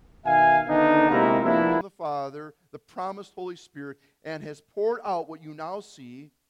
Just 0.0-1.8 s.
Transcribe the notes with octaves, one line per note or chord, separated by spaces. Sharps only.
B2 D#3 E5 F5 G#5
D3 D#3 B3 D4 D#4
C3 G#3 A#3 E4 F4 A#5
F3 A#3 B3 D4 E4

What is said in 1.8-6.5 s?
the Father the promised Holy Spirit and has poured out what you now see